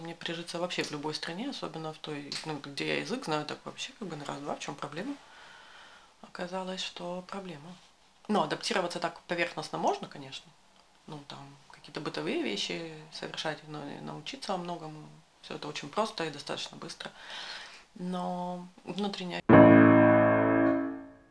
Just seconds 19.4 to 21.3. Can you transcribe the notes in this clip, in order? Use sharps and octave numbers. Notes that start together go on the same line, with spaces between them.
A1 A2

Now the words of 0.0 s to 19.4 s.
мне прижиться вообще в любой стране, особенно в той, ну, где я язык знаю, так вообще как бы на раз-два, в чем проблема? Оказалось, что проблема. Ну, адаптироваться так поверхностно можно, конечно. Ну, там, какие-то бытовые вещи совершать, но научиться многому. Все это очень просто и достаточно быстро. Но внутреннее